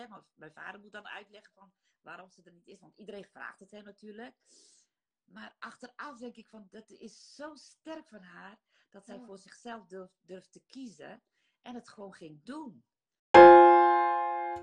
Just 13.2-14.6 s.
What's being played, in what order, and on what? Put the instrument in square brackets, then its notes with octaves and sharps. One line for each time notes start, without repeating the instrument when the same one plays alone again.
[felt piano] F4 C5 G#5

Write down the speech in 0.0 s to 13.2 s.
Hè, maar mijn vader moet dan uitleggen van waarom ze er niet is. Want iedereen vraagt het hem natuurlijk. Maar achteraf denk ik van, dat is zo sterk van haar. Dat zij voor zichzelf durft, durft, te kiezen. En het gewoon ging doen.